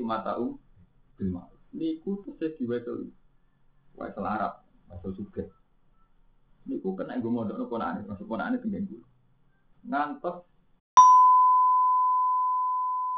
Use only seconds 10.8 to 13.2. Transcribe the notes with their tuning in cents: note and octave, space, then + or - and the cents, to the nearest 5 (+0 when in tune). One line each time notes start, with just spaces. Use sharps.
B5 +35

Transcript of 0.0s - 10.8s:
mataum bil ma'ruf. Niku terus diwasil Waisal Arab, Waisal Suge. Niku kena gue modal no ponane, masuk ponane tinggal gue. Ngantos